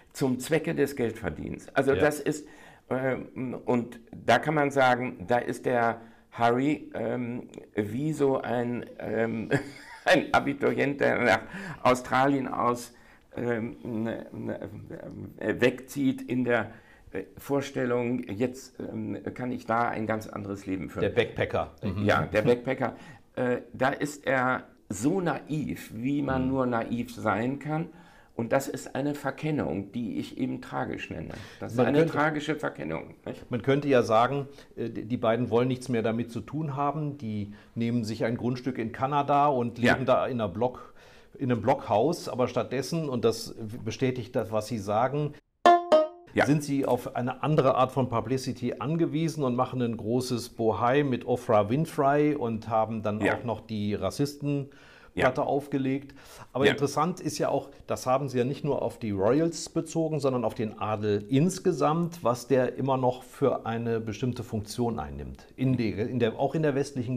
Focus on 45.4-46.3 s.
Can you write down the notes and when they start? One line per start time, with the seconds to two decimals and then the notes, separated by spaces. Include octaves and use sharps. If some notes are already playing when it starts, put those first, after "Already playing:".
45.66 F4
45.92 D#4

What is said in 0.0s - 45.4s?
zum Zwecke des Geldverdienens. Also ja. das ist, äh, und da kann man sagen, da ist der Harry ähm, wie so ein, ähm, ein Abiturient, der nach Australien aus ähm, ne, ne, wegzieht in der äh, Vorstellung, jetzt ähm, kann ich da ein ganz anderes Leben führen. Der Backpacker. Mhm. Ja, der Backpacker. Äh, da ist er so naiv, wie man mhm. nur naiv sein kann. Und das ist eine Verkennung, die ich eben tragisch nenne. Das ist man eine könnte, tragische Verkennung. Nicht? Man könnte ja sagen, äh, die beiden wollen nichts mehr damit zu tun haben. Die nehmen sich ein Grundstück in Kanada und leben ja. da in einer Block in einem Blockhaus, aber stattdessen, und das bestätigt das, was Sie sagen,